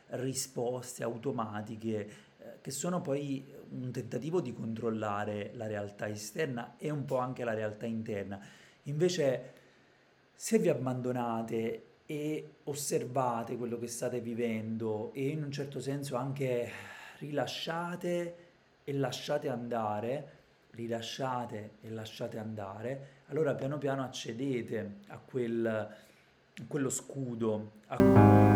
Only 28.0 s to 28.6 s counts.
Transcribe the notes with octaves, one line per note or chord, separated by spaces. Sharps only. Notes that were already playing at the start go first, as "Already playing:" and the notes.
Already playing: G#1 C3 G3
G#2